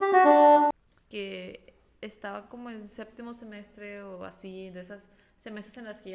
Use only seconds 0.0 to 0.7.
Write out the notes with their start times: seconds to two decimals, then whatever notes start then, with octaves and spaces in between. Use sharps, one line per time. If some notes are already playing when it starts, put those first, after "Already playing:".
0.01 G4
0.13 F#4
0.24 D4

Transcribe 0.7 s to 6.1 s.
que estaban como en séptimo semestre o así, de esas semestres en las que ya